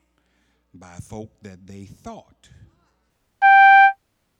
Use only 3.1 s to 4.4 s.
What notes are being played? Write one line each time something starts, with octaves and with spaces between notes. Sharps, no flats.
G5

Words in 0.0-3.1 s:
by folk that they thought